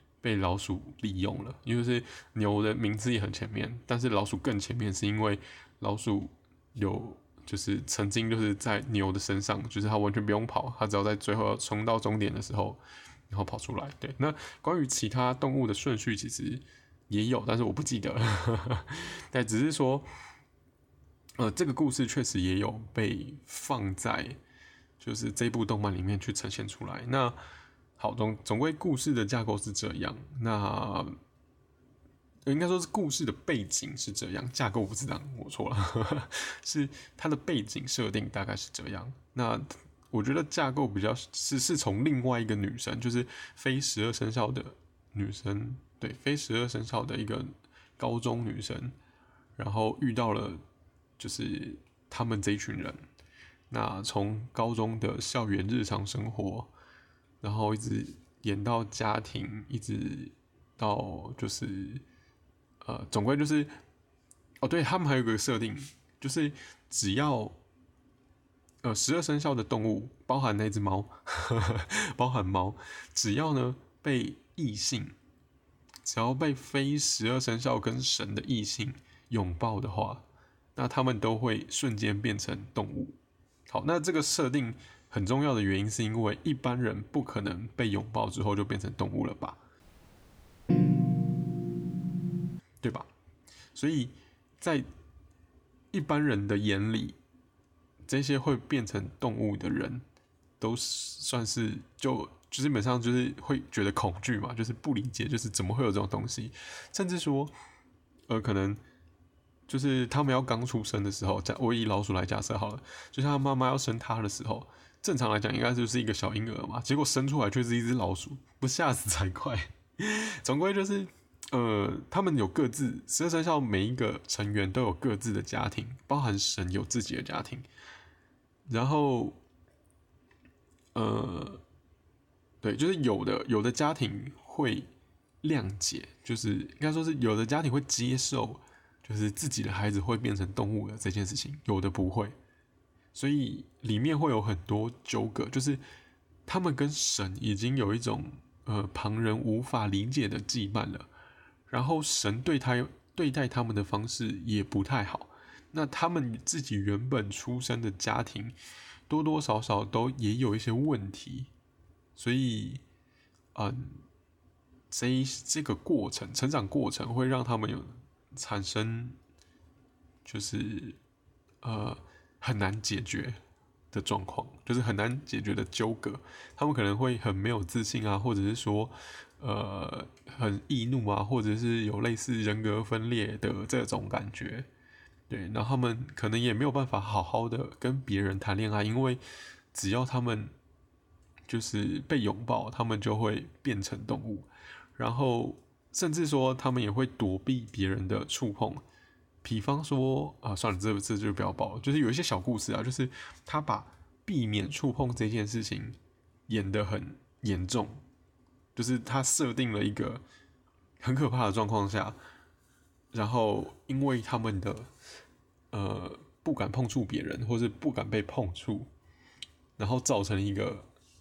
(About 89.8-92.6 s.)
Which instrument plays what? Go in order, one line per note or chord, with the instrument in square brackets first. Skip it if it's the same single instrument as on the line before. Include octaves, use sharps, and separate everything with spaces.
[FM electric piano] B2 D3 F3 F#3 A#3 F4